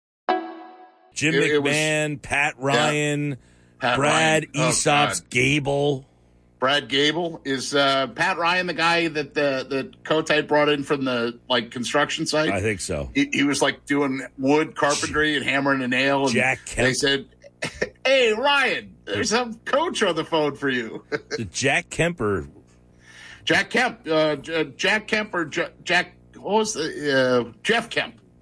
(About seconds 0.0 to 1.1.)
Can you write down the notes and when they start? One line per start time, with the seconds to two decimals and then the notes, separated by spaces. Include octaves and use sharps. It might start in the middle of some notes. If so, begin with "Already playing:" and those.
0.29 E4 F#4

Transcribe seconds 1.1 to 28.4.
Jim It- it was McMahon, Pat Ryan, Pat Brad Ryan. Oh, Aesop's. Gable. Brad Goebel is uh, Pat Ryan, the guy that the that Kotite brought in from the like construction site. I think so. he, he was like doing wood carpentry and hammering a nail. And Jack Kemp. They said, "Hey Ryan, there's a coach on the phone for you." Jack Kemper. Jack Kemp, uh, Jack Kemp or J- Jack, what was the uh, Jeff Kemp